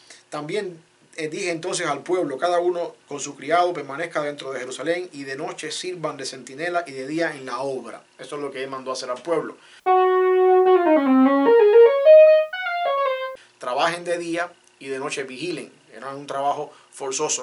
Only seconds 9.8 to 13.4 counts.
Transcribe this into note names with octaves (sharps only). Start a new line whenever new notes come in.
F#4
F#4
F4
D#4
C#4
C4
C#4
A#4
G#4
A#4
C#5
D#5
D#5
F#5
F5
C#5
C#5
C5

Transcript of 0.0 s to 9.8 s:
también dije entonces al pueblo, cada uno con su criado permanezca dentro de Jerusalén y de noche sirvan de centinela y de día en la obra. Eso es lo que él mandó hacer al pueblo.